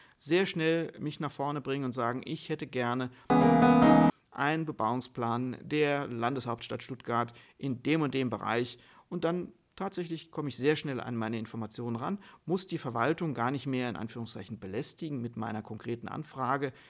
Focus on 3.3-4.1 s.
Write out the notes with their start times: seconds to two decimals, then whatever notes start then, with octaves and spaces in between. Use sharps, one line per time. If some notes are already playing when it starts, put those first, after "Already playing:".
Already playing: C#2 C#3 E3 B3
3.41 A#3
3.62 B3
3.82 C#2 C#3 E3 D#4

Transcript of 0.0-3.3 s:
sehr schnell mich nach vorne bringen und sagen, ich hätte gerne